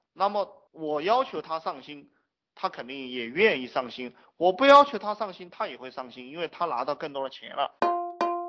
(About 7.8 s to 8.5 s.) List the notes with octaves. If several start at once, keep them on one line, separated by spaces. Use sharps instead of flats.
F4
F4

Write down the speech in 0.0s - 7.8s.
那么我要求他上心，他肯定也愿意上心。我不要求他上心，他也会上心，因为他拿到更多的钱了。